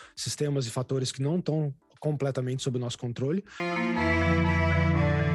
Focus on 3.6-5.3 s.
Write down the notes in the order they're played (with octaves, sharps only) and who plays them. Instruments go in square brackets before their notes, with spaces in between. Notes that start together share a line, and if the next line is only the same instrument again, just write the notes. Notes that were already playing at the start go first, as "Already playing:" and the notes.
Already playing: [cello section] F3 F4
[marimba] A#3 E4
[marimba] F2 [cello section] E3 E4
[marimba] D3 F3
[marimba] F2 [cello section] E3 E4
[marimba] D3 F3
[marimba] A2 [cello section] D3 D4
[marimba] E3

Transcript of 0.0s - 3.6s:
sistemas e fatores que não estão completamente sob o nosso controle.